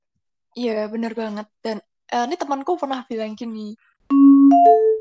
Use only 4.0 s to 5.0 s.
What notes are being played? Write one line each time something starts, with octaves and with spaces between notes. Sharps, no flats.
C#4
F5
A4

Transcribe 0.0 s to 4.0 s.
Iya, bener banget. Dan eh, ini temanku pernah bilang gini,